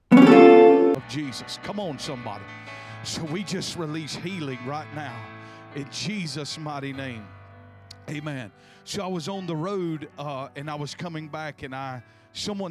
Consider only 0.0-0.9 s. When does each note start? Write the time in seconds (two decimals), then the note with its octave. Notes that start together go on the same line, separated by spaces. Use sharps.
0.12 B3
0.17 C#4
0.22 G4
0.27 A4
0.32 F4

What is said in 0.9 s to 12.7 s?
of Jesus. Come on, somebody. So we just release healing right now in Jesus' mighty name. Amen. So I was on the road uh, and I was coming back and I someone